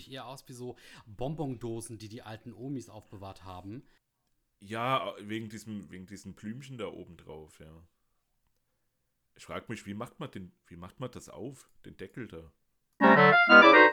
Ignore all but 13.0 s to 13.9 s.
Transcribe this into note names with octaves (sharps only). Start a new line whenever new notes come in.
C3 G3 A3 C#4 A#5
D3 F#3 A3
F5
G2 G#3 B3 E4 F6
C#3 E4 D5 D6
D3 D#4 F#4 B4 C5 A#5